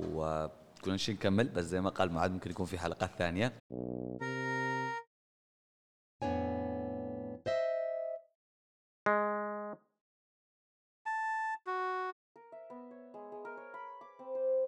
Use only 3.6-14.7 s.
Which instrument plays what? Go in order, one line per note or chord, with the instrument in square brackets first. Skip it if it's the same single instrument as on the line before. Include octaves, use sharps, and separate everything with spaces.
[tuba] B1
[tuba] C3 [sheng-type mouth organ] A#4 A#5
[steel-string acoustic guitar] F2 A2 B3 D4 C#5 G#5
C5 D#5 E5
[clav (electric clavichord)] G#3
[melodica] A5
F#4
[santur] A#4
E5
B3
C#5
G#3
G#3
A#4
C#5
B5
D6
C4
C5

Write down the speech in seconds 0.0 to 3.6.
وكنا نشي نكمل بس زي ما قال معاذ ممكن يكون في حلقات ثانية.